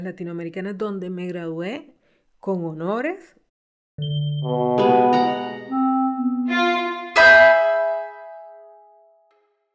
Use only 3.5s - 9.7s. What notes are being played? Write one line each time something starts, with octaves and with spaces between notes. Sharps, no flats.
D3 G7
B2
G#3 B3 G4 G#4
F#5 A#5
C4
B3
F4
G#4 E5 B5 G6